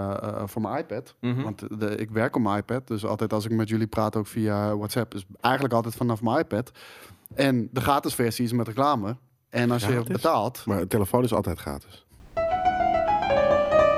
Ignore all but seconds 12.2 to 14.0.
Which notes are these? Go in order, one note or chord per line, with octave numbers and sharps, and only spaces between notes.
E5
F#5
F#5
F5
E5
G#5
G5
C#5
D5
D5
D#5
D5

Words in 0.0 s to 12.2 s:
voor mijn iPad. Mhm. Want de, ik werk op mijn iPad, dus altijd als ik met jullie praat ook via WhatsApp. Dus eigenlijk altijd vanaf mijn iPad. En de gratis versie is met reclame. En als je betaalt, Maar de telefoon is altijd gratis.